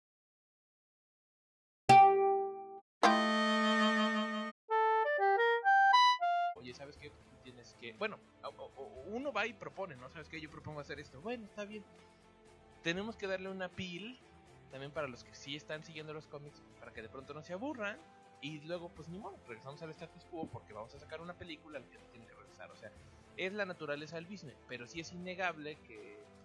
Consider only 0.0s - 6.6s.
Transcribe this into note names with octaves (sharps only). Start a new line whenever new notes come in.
G4
A3 E4 F4 G4 D#5
A4
D5
G4
A#4
G5
B5
F5